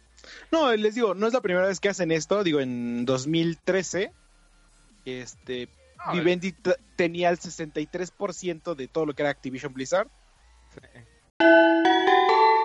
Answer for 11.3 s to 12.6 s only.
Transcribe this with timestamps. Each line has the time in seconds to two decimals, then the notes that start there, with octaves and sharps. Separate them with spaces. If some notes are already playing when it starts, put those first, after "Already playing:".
11.40 E4 E5
11.85 F#4 F#5
12.07 G4 G5
12.29 A4 A5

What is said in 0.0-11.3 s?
No, les digo, no es la primera vez que hacen esto. Digo, en 2013, este, No, Vivendi tenía el 63% de todo lo que era Activision Blizzard. Sí.